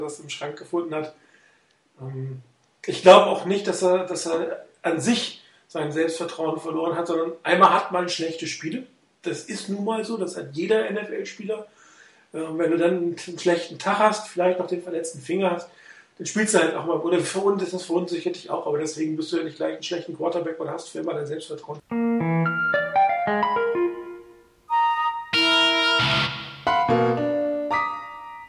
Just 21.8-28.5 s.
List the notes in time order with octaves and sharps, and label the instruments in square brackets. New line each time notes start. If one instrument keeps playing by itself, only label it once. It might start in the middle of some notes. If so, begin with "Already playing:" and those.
[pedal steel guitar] A#3
E3
F6
D5
G5
F5
G#3
B5
A#4
F4
[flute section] A#5 D#6
[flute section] E4 F6 [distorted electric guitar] A#4
[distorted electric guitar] C#2 B2
[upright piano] F5 F#5 B5 C6
B2 A#3
D4
A#5 D6 D#6 B6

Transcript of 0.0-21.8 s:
das im Schrank gefunden hat. Ähm, ich glaube auch nicht, dass er, dass er an sich sein Selbstvertrauen verloren hat, sondern einmal hat man schlechte Spiele. Das ist nun mal so, das hat jeder NFL-Spieler. Äh, wenn du dann einen schlechten Tag hast, vielleicht noch den verletzten Finger hast, dann spielst du halt auch mal, oder für uns ist das verunsichert dich auch, aber deswegen bist du ja nicht gleich einen schlechten Quarterback und hast für immer dein Selbstvertrauen